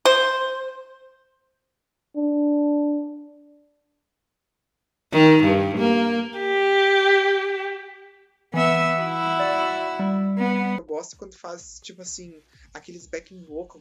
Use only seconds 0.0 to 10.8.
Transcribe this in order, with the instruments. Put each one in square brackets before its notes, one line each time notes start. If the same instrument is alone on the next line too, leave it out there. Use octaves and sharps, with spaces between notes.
[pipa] C5
[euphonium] D4
[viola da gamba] D#3
G2
A#3
[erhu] G4
[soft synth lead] E3 [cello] B3 E5
[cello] E4 F#4
[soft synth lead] D5
G3
[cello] B3